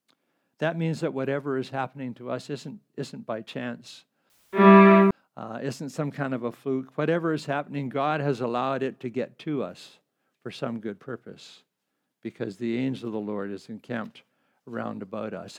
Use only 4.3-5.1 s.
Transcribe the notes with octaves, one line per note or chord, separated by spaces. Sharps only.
G3 E4